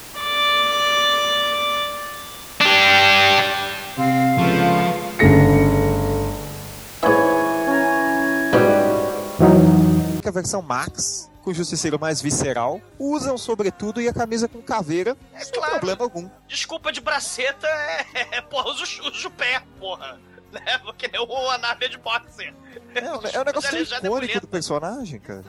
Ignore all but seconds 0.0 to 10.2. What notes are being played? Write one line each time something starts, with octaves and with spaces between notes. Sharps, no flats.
D5 D6
D4 G4
C3 C4 F5
C#2 F3 A3 B3 A4
G1 C#3 A3 A#6 C#7
G#2 E3 C#5 E5 G#5
C#4 A#5
E2 G#2 B2 G3 C#4 F#4 G4
F2 E3 F#3 D#4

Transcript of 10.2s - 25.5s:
que a versão Max, com o justiceiro mais visceral, usa o sobretudo e a camisa com caveira, É sem claro. problema algum. Desculpa de braceta é, é porra, usa o, o pé, porra. Né? Que nem o Anarvia de boxer. É, é um negócio tão é icônico do personagem, cara.